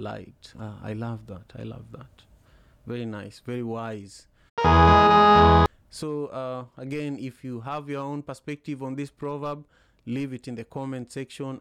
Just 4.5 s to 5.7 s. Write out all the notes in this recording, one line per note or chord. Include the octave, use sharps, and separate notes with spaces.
A#4
E2 G#4
G#3
G#3
E2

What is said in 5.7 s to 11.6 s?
So uh, again if you have your own perspective on this proverb leave it in the comment section